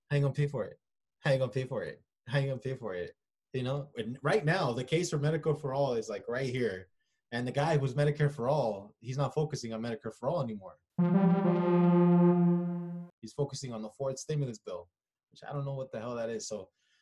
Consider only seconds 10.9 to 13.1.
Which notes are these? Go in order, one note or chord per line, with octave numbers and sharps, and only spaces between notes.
F3
G3
G3
F3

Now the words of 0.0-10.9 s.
How you gonna pay for it? How you gonna pay for it? How you gonna pay for it?" You know, and right now the case for Medicare for all is like right here, and the guy who's Medicare for all, he's not focusing on Medicare for all anymore.